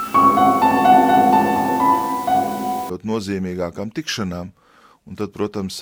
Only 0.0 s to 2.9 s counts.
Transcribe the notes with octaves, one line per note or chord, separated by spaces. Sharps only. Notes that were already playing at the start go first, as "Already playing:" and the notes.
Already playing: E6
C#6
F#5
A5
F#5
F#5
A5
A5
B5
F#5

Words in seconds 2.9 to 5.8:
ļoti nozīmīgākām tikšanām. Un tad, protams,